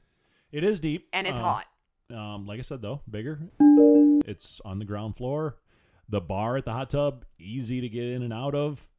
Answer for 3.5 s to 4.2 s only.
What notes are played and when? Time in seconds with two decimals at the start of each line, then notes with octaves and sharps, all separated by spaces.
3.60 D4
3.77 A#4 D5
3.95 D4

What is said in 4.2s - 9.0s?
It's on the ground floor. The bar at the hot tub easy to get in and out of.